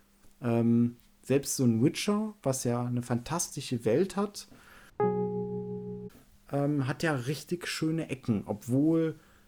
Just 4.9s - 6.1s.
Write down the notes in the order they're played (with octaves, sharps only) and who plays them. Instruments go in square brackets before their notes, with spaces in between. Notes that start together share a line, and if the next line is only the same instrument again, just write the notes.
[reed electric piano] B2 F#3 G#4